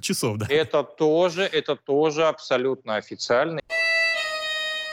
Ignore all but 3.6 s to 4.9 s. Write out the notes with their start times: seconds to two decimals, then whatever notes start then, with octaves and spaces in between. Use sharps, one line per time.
3.70 E5
4.15 D#5